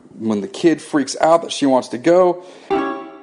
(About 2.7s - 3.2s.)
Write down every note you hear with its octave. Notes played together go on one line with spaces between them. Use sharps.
C#4 E4 G4 C#5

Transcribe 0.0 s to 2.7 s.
when the kid freaks out that she wants to go,